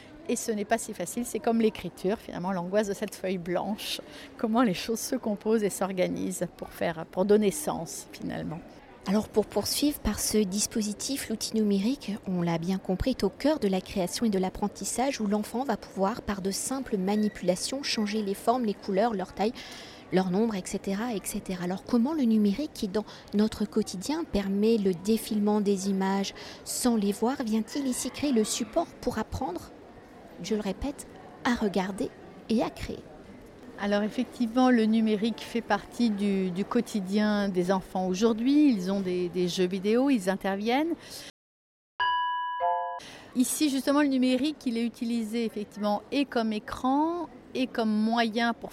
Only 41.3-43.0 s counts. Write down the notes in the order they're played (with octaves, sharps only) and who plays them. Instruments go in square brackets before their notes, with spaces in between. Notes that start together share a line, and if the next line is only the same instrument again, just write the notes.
[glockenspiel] B5 G#6 F#7
[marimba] C5 F5 A5